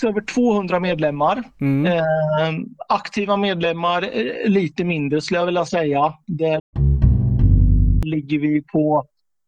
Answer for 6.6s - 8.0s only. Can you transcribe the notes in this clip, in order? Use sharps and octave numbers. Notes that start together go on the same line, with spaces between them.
C#2
B1 G2
G1 F2